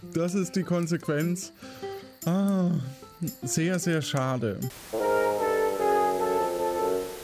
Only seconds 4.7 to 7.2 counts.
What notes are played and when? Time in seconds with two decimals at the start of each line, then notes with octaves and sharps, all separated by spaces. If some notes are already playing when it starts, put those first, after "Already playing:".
4.93 A2
4.99 G#2 A#4
5.39 G2 A4
5.79 F#2 G#4
6.19 F#2 A4
6.39 F2
6.59 F2 A4
6.79 F#2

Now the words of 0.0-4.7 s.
das ist die Konsequenz. Ah, sehr, sehr schade.